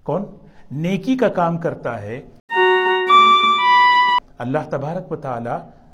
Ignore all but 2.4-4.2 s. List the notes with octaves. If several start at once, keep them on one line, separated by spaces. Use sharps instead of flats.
F#4 A#5
D6
B5